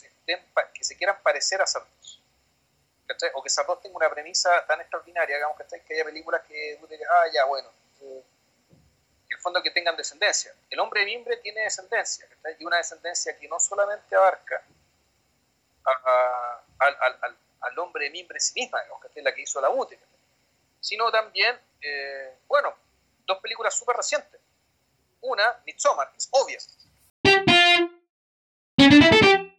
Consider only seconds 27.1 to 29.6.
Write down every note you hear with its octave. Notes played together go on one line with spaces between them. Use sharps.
G4
F4
C#4
D4
E4
A4
G4